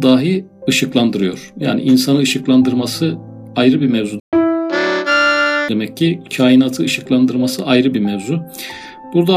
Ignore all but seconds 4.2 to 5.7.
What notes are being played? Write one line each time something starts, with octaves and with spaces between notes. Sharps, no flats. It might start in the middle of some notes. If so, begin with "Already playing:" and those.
E4
F#3 D4
D4 F6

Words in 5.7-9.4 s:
demek ki. Kainatı ışıklandırması ayrı bir mevzu. Burada